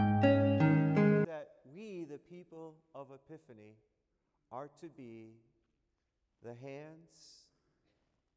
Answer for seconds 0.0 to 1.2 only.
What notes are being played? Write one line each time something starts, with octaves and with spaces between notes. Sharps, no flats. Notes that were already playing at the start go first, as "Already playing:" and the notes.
Already playing: G#2 G5
C#4
D#3
G#3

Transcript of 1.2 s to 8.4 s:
that we, the people of Epiphany, are to be the hands